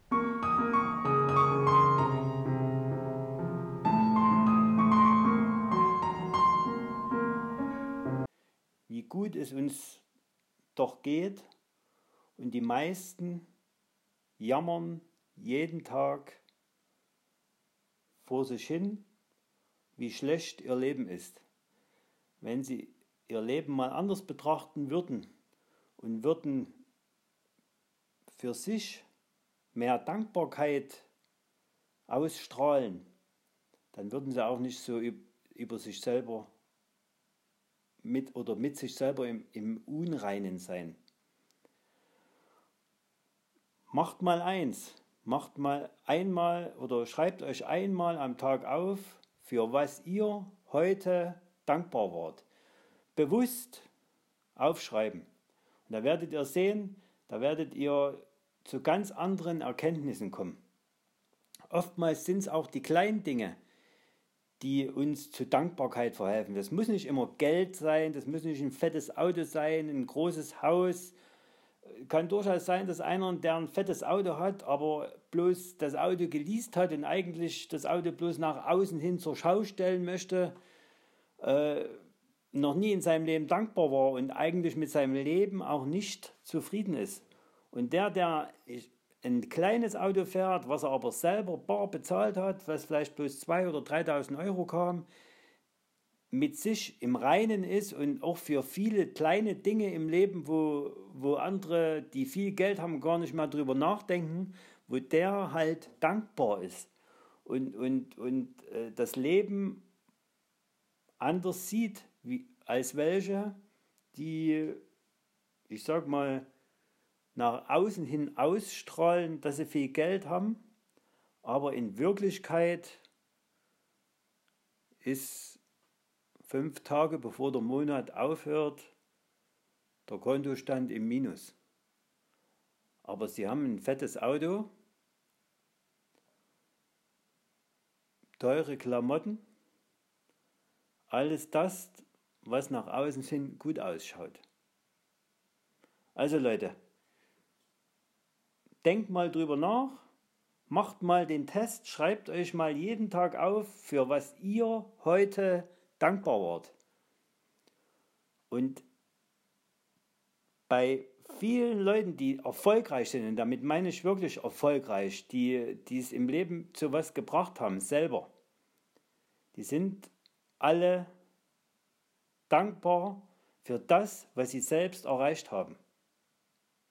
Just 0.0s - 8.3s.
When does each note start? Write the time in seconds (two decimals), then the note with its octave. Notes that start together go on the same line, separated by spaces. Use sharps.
0.11 A#3 C#6
0.43 D#6
0.58 A#3
0.73 C#6
1.05 C#3 D#6
1.29 D#6
1.36 C#6
1.51 C#3
1.67 C6
1.98 C3 A#5
2.46 C3
2.91 C3
3.39 F3
3.85 A2 A5
4.16 C6
4.31 A2
4.47 D#6
4.78 A2 C#6
4.92 C6
5.05 C#6
5.24 A#3 C#6
5.71 F#3 C6
6.02 A#5
6.19 F#3
6.34 C6
6.65 A#3
7.11 A#3
7.58 C#4
8.05 C3